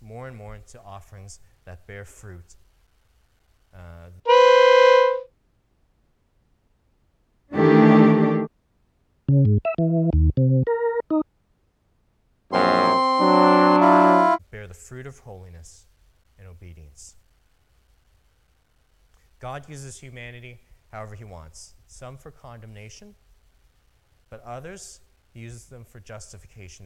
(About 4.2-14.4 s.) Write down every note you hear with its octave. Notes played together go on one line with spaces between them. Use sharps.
B4 C5
D#3 E3 A3 D4 G4
C#3
G#2
E5
E3
D#2
C3
A#4
D#4
A#1 F#2 C4 C6
F#3 D4
E4 F4